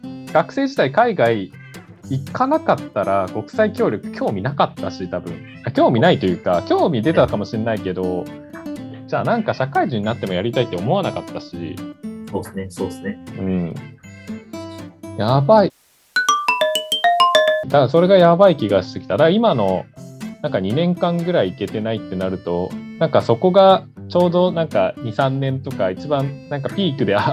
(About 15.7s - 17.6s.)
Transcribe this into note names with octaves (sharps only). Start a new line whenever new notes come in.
F#6
D6
B5
D#5
F#7
G7
F5
C6
D#5
D#5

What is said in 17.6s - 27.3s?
だからそれがやばい気がしてきた。だから今の なんか2年間ぐらい行けてないってなるとなんかそこがちょうどなんか23年とか一番なんかピークで